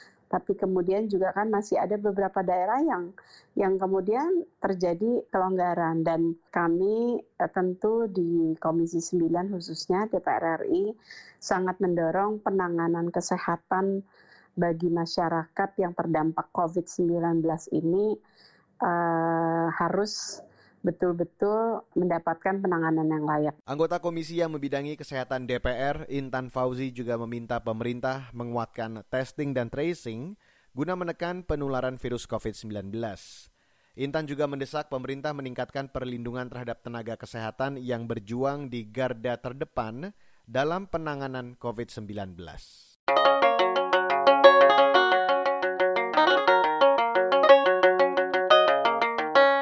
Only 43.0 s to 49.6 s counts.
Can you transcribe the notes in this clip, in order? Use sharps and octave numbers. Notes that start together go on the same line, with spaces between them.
C#3
D#5
C#4
A#3 C#5
F#3
C#4
F#3
C#3
C#4
F#3 C#5
C#3
G#4
C#4
A#3 F#4
F#3
C#4
C#4
F#3
F#3
A#3
D#3 D#4
C#4 F#4
G#4
F#3 A#4
D#3
C#4
A#3
F#3
C#4
D#5
C#4 C#5
F#3
F#3
C#4
F#3
F#3
F#3 D#5
C#3
A#3
A#3
D#3
C#4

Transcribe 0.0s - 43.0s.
tapi kemudian juga kan masih ada beberapa daerah yang yang kemudian terjadi kelonggaran. Dan kami eh, tentu di Komisi 9 khususnya DPR RI sangat mendorong penanganan kesehatan bagi masyarakat yang terdampak COVID-19 ini uh, harus betul-betul mendapatkan penanganan yang layak. Anggota komisi yang membidangi kesehatan DPR, Intan Fauzi juga meminta pemerintah menguatkan testing dan tracing guna menekan penularan virus COVID-19. Intan juga mendesak pemerintah meningkatkan perlindungan terhadap tenaga kesehatan yang berjuang di garda terdepan dalam penanganan COVID-19.